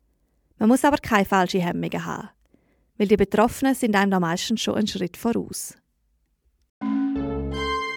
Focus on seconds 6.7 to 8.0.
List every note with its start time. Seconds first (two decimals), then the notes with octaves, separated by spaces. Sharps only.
6.81 A3 C#4
7.16 C#2 A4
7.54 C6 G6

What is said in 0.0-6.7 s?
Man muss aber keine falschen Hemmungen haben, weil die Betroffenen sind einem da meistens schon einen Schritt voraus.